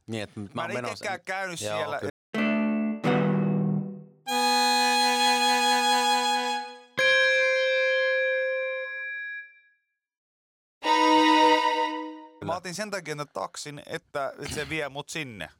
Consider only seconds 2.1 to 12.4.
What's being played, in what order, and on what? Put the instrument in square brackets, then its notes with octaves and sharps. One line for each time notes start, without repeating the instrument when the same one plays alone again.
[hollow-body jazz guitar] A3 D4
A#2 D#3 G3 B3 F#4 F#5
[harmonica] B3 G#5
[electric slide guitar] C5 [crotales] G#6 D7
[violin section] D#4 B4 A#5 B5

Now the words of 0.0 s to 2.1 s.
Niin, että mä, Mä, en itsekään käynyt Joo, siellä kyllä.